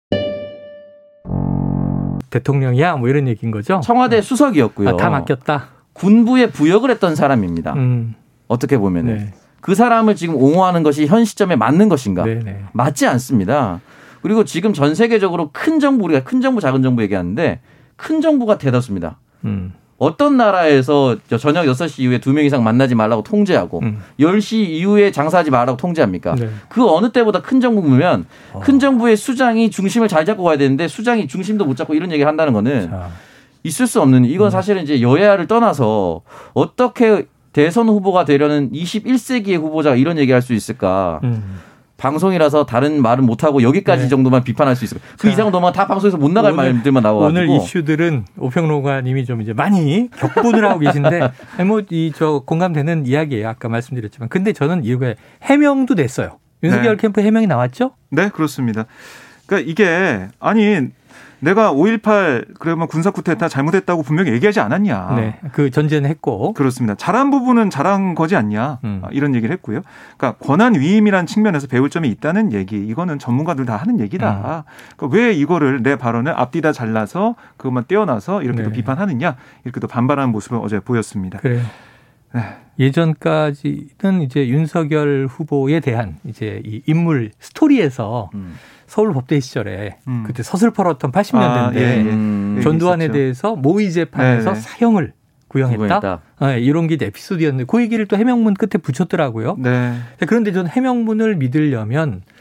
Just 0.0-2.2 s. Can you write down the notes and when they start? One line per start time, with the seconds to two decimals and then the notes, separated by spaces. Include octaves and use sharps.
0.12 D5
1.26 F#1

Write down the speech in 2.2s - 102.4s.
대통령이야 뭐 이런 얘기인 거죠. 청와대 음. 수석이었고요. 아, 다 맡겼다. 군부에 부역을 했던 사람입니다. 음. 어떻게 보면은 네. 그 사람을 지금 옹호하는 것이 현 시점에 맞는 것인가? 네네. 네. 맞지 않습니다. 그리고 지금 전 세계적으로 큰 정부 우리가 큰 정부 작은 정부 얘기하는데 큰 정부가 대다수입니다. 음. 어떤 나라에서 저녁 6시 이후에 두명 이상 만나지 말라고 통제하고 음. 10시 이후에 장사하지 말라고 통제합니까? 네. 그 어느 때보다 큰 정부면 어. 큰 정부의 수장이 중심을 잘 잡고 가야 되는데 수장이 중심도 못 잡고 이런 얘기를 한다는 거는 자. 있을 수 없는 이건 음. 사실은 이제 여야를 떠나서 어떻게 대선 후보가 되려는 21세기의 후보자가 이런 얘기 할수 있을까? 음. 방송이라서 다른 말은 못 하고 여기까지 네. 정도만 비판할 수 있을 그 이상 넘어면 다 방송에서 못 나갈 오늘, 말들만 나와 가지고 오늘 이슈들은 오평로가님이 좀 이제 많이 격분을 하고 계신데 뭐이 저 공감되는 이야기예요. 아까 말씀드렸지만 근데 저는 이후에 해명도 됐어요. 윤석열 네. 캠프 해명이 나왔죠? 네, 그렇습니다. 그러니까 이게 아니 내가 5.18 그러면 군사 쿠데타 잘못했다고 분명히 얘기하지 않았냐. 네. 그 전제는 했고. 그렇습니다. 잘한 부분은 잘한 거지 않냐. 음. 아, 이런 얘기를 했고요. 그러니까 권한 위임이란 측면에서 배울 점이 있다는 얘기. 이거는 전문가들 다 하는 얘기다. 음. 그러니까 왜 이거를 내 발언을 앞뒤다 잘라서 그것만 떼어놔서 이렇게 네. 또 비판하느냐. 이렇게 또 반발하는 모습을 어제 보였습니다. 그래요. 네. 예전까지는 이제 윤석열 후보에 대한 이제 이 인물 스토리에서 음. 서울 법대 시절에 음. 그때 서슬퍼렇던 80년대인데 아, 예, 예. 음. 전두환에 대해서 모의 재판에서 네, 네. 사형을 구형했다. 네, 이런 게 에피소드였는데 그 얘기를 또 해명문 끝에 붙였더라고요. 네. 그런데 저는 해명문을 믿으려면